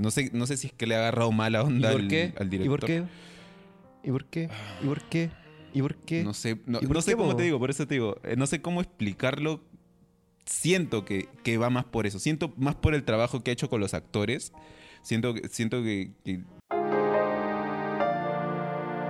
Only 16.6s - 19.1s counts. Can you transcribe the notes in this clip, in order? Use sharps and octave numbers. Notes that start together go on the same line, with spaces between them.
D3 G#3 D#4 F4 G4 G#4
G#4 C5
C5 D#5
D3 F3 A#3 D4 D5 F5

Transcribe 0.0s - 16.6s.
No sé, no sé si es que le ha agarrado mala onda ¿Y por al, qué? al ¿Y director. por qué? ¿Y por qué? ¿Y por qué? ¿Y por qué? No sé, no, ¿Y por no sé cómo te digo, por eso te digo, eh, no sé cómo explicarlo. Siento que, que va más por eso, siento más por el trabajo que ha hecho con los actores. Siento siento que, que,